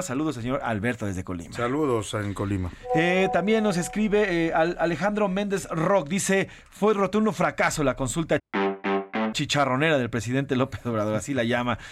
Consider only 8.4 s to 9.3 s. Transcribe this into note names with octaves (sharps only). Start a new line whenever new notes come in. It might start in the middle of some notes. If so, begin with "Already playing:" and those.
G2
G2
A2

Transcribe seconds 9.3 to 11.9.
chicharronera del presidente López Obrador, así la llama